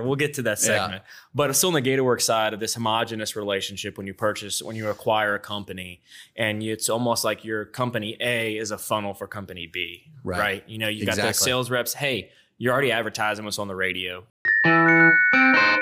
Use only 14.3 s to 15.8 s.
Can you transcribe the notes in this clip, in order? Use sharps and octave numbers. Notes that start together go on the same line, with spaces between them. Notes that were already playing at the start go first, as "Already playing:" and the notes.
A6 A#6
E3
F#6 C#7
F#6
C4 D7
D#4 C5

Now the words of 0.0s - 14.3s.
We'll get to that segment. But still on the GatorWorks side of this homogenous relationship when you purchase, when you acquire a company, and it's almost like your company A is a funnel for company B, Right. right? You know, you got those sales reps. Hey, you're already advertising us on the radio.